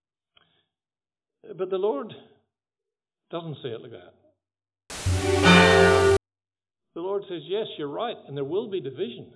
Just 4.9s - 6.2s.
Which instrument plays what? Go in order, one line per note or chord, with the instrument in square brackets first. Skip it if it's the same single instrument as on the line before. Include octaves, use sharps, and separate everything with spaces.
[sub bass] F#2 [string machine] D4 F#4 G4
[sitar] C3 F3 A4 [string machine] G4